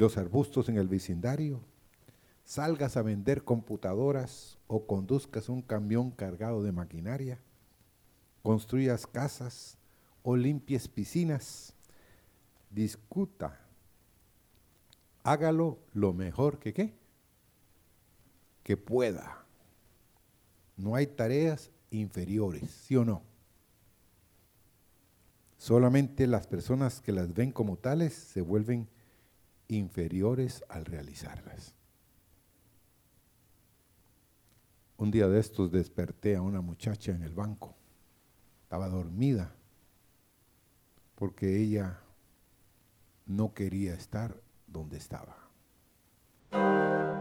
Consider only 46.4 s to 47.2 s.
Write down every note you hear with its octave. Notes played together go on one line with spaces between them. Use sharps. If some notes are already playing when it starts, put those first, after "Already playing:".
D#3 G3 B4 C5 F5 D#6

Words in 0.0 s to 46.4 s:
los arbustos en el vecindario, salgas a vender computadoras o conduzcas un camión cargado de maquinaria, construyas casas o limpies piscinas, discuta, hágalo lo mejor que qué, que pueda. No hay tareas inferiores, ¿sí o no? Solamente las personas que las ven como tales se vuelven inferiores al realizarlas. Un día de estos desperté a una muchacha en el banco estaba dormida porque ella no quería estar donde estaba.